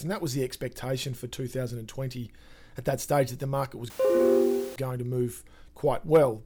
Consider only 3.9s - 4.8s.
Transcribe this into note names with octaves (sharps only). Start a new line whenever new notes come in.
C5
G#4
F4
B3
G4